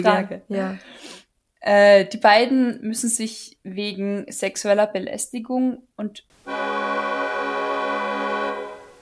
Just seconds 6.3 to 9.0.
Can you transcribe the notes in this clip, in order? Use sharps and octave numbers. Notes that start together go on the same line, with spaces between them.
G#3 C#4 F#4 B4 G5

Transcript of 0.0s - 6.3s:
Frage. Ja. Äh, die beiden müssen sich wegen sexueller Belästigung und